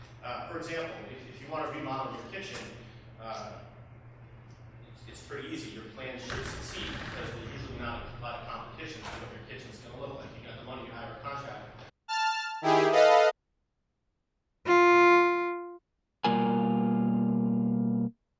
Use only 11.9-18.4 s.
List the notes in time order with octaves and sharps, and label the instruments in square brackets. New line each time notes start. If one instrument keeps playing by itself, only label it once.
[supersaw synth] A5 F6
D#3 E4 G4 G#4
A4 B4 D#5 F5
[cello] F4
[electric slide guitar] B2 G3 A#3 F4 A#4 G#5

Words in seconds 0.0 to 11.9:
Uh, for example, if, if, you want to remodel your kitchen, uh, it's, it's, pretty easy. Your plan should succeed because there's usually not a lot of competition for what your kitchen's going to look like. You got the money, you hire a contractor,